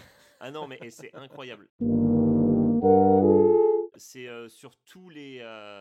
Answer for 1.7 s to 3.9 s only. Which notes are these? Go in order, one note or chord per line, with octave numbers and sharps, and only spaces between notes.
G1 G2 D#3 A#3
G2 A#4 F#5
F4 G#4 A4